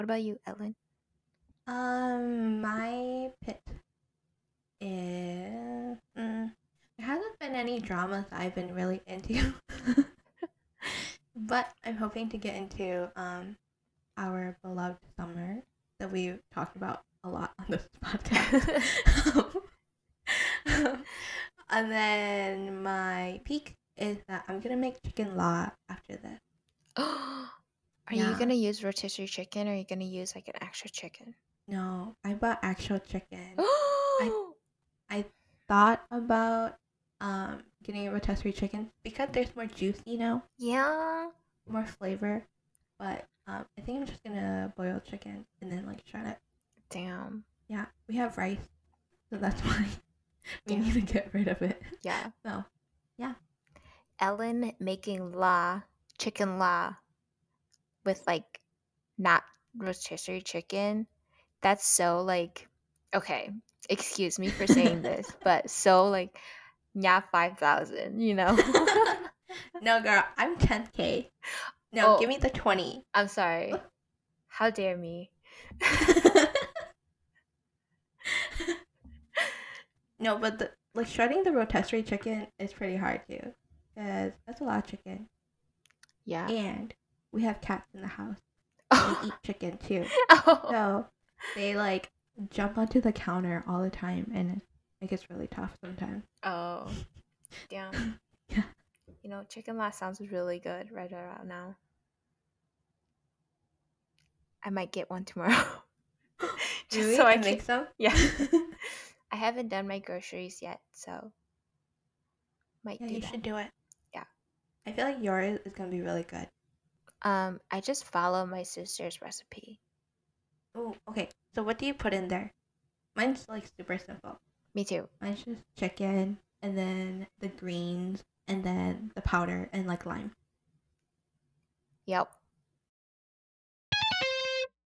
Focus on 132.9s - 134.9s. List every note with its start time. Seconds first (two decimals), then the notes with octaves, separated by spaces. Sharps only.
133.93 G#5
134.02 A5
134.12 F#5
134.21 C5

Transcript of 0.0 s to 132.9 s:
about you, Ellen? Um, my pit is mm, there hasn't been any dramas I've been really into, but I'm hoping to get into um our beloved summer that we talked about a lot on this podcast. and then my peak is that I'm gonna make chicken la after this. Are you gonna use rotisserie chicken or are you gonna use like an extra chicken? No, I bought actual chicken. I Thought about um getting a rotisserie chicken because there's more juice, you know, yeah. more flavor. But um, I think I'm just gonna boil chicken and then like shred it. Damn. Yeah, we have rice, so that's why we Yeah. need to get rid of it. Yeah. So yeah. Ellen making la chicken la with like not rotisserie chicken. That's so like okay. Excuse me for saying this, but so like yeah five thousand. You know. no, girl, I'm 10k. No, Oh. give me the 20. I'm sorry. How dare me? no, but the like shredding the rotisserie chicken is pretty hard too, because that's a lot of chicken. Yeah. and we have cats in the house. They Oh. eat chicken too. oh. So they like jump onto the counter all the time and it gets really tough sometimes. Oh. Damn. Yeah. You know, chicken la sounds really good right around now. I might get one tomorrow. Just Really? so I can make some? Yeah. I haven't done my groceries yet, so might Yeah, do you that. should do it. Yeah. I feel like yours is gonna be really good. Um, I just follow my sister's recipe. Oh, okay. So what do you put in there? Mine's like super simple. Me too. Mine's just chicken and then the greens and then the powder and like lime. Yep.